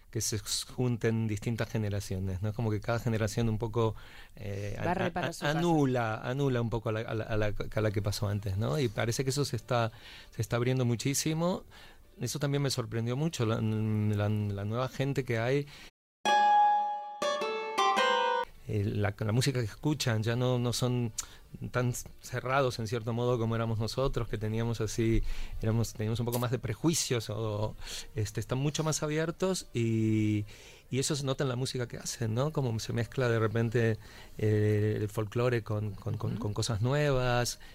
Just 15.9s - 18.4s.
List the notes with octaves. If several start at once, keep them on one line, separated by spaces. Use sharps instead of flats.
D5 G#5
C#5 D5
A4
G4 C6 D6
B4 C5 A#5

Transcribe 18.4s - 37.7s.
eh, la, la, música que escuchan ya no, no son tan cerrados en cierto modo como éramos nosotros, que teníamos así, éramos, teníamos un poco más de prejuicios o este, están mucho más abiertos y, y eso se nota en la música que hacen, ¿no? Como se mezcla de repente eh, el folclore con, con, con, con, cosas nuevas.